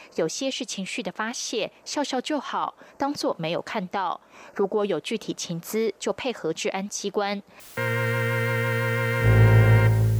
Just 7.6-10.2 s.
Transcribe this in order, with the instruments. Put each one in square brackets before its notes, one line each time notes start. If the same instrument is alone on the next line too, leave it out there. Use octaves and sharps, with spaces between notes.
[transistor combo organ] A#2 A#4 C5
[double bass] A1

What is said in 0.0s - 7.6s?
有些是情绪的发泄，笑笑就好，当作没有看到。如果有具体情资，就配合治安机关。